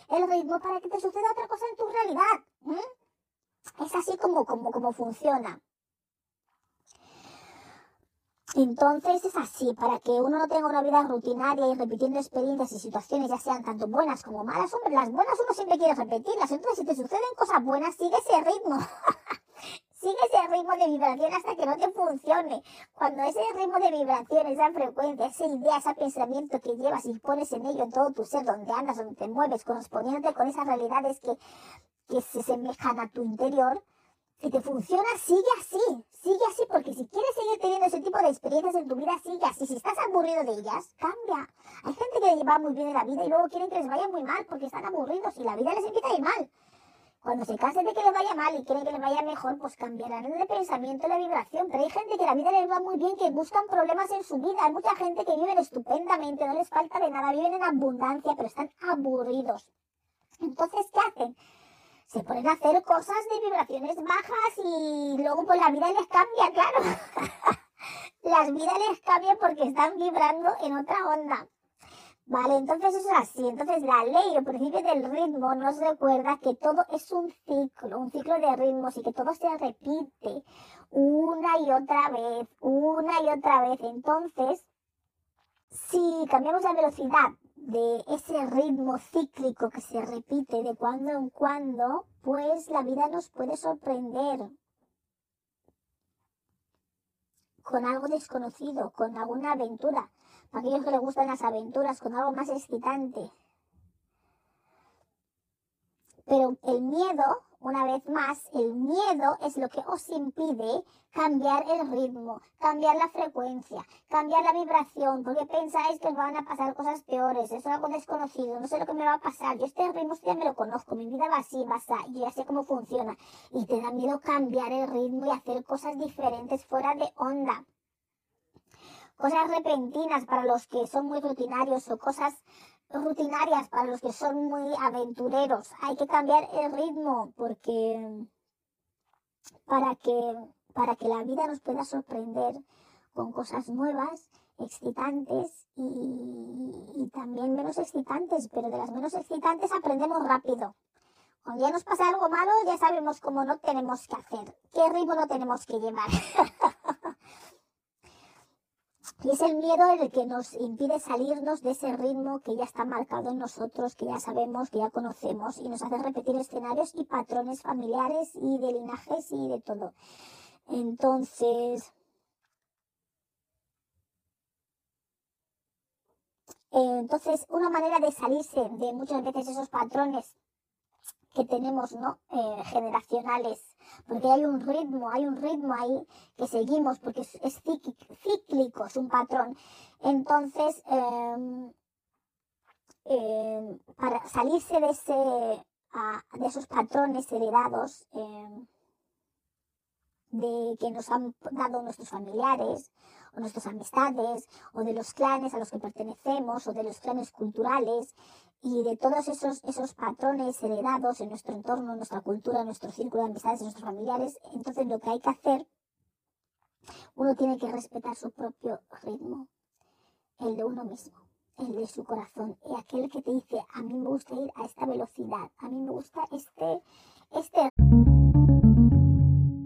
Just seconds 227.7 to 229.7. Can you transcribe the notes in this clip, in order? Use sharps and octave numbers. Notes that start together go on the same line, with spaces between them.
C#2 C#3
A#3
C#2 C#3 C#4
C#2 C#3 D4
C#4
C#2 C#3 A3
A#3
F2 C#3 C#4
F2 C#3